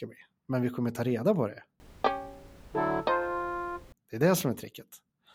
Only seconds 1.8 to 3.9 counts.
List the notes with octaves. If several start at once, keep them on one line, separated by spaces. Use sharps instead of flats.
C#4 G4
D3 F#3 E4 A4
D#4 F4 C5 A5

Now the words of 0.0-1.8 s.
bli. Men vi kommer ta reda på det.